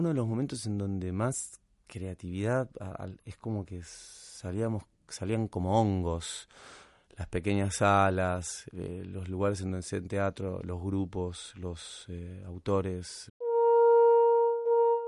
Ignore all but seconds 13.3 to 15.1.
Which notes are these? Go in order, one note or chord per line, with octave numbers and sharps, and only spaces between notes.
A#4
A#4